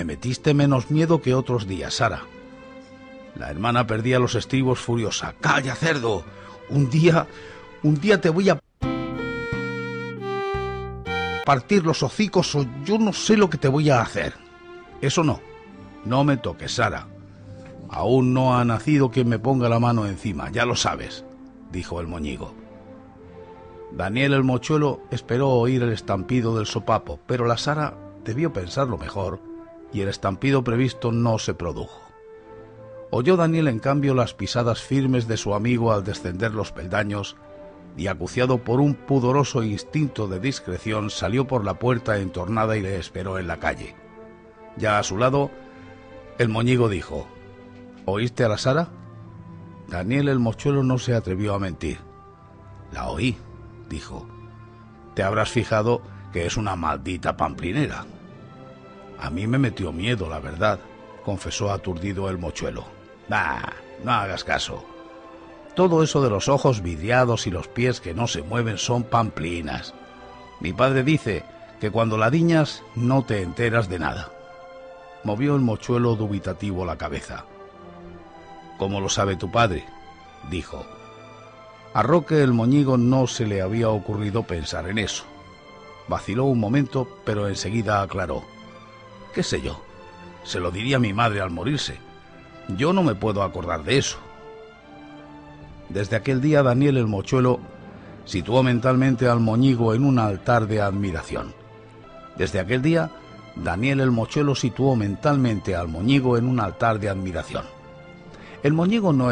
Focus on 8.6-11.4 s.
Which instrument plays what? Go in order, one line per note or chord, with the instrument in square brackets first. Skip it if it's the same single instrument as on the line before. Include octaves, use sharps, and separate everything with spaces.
[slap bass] E1 C3 A#3 [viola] C4 E4
[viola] A#4
[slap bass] B2 G3 C#4
[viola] G4
[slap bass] B1
[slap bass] F2 [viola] A#4 G5